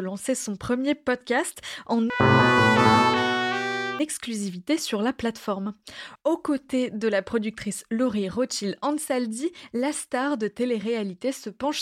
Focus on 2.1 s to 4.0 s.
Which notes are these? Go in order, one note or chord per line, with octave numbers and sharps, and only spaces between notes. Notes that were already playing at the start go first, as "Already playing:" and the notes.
Already playing: B4
A2 C3
A2
B2
A2
B2 A4
A2
B2
F#4
G4